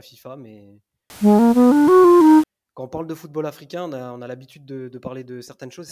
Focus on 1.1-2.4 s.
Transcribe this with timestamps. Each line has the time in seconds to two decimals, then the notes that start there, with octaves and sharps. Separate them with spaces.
1.22 G#3
1.39 A#3
1.55 B3
1.72 D4
1.88 F#4
2.04 F4
2.21 D#4